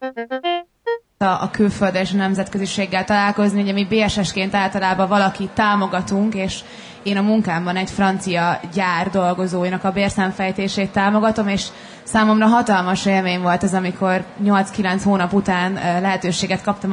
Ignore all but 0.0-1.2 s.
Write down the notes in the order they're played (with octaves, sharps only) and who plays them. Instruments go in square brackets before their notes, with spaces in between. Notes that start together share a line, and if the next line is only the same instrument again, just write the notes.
[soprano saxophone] C4
A#3
C4
F4
A#4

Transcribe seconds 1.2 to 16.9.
a, a külföld és a nemzetköziséggel találkozni, ugye mi BSS-ként általában valaki támogatunk, és én a munkámban egy francia gyár dolgozóinak a bérszámfejtését támogatom, és számomra hatalmas élmény volt ez, amikor 8-9 hónap után lehetőséget kaptam